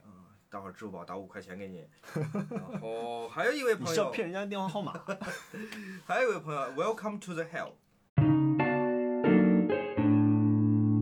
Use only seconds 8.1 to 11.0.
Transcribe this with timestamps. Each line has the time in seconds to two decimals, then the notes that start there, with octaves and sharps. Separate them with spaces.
8.18 C#3 D#4
8.59 B3 F#4 D5 F5 A5
9.24 F#3 A#3 D4 D#4 A4 A#4
9.70 G#4 C5 C#5
9.97 A2 D4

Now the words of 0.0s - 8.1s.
嗯待会儿支付宝打五块钱给你。然后还有一位朋友，你要骗人家的电话号码？还有一位朋友，Welcome to the Hell，